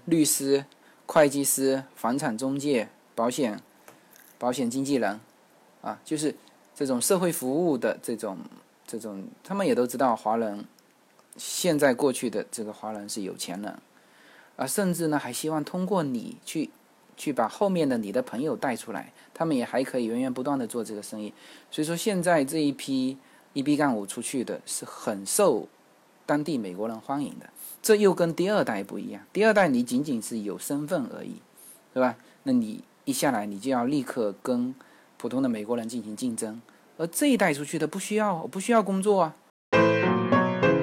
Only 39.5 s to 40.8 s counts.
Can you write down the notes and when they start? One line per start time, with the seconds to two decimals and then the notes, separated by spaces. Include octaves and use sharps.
39.73 A2 E3 C5
40.03 A#2 F#3
40.32 B2 F#3 C#5
40.62 C#3 E3 C5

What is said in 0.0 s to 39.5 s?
律师、会计师、房产中介、保险、保险经纪人，啊，就是这种社会服务的这种这种，他们也都知道华人。现在过去的这个华人是有钱人，啊，甚至呢还希望通过你去，去把后面的你的朋友带出来，他们也还可以源源不断的做这个生意。所以说现在这一批 一 B 杠五出去的是很受 当地美国人欢迎的。这又跟第二代不一样，第二代你仅仅是有身份而已，对吧？那你一下来你就要立刻跟普通的美国人进行竞争，而这一代出去的不需要，不需要工作啊，